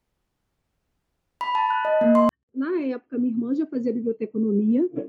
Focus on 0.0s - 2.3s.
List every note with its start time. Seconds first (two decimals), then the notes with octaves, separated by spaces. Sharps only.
1.41 B5
1.55 A5
1.70 F#6
1.85 D#5
2.01 A#3
2.15 C6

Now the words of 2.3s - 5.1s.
na época, minha irmã já fazia biblioteconomia,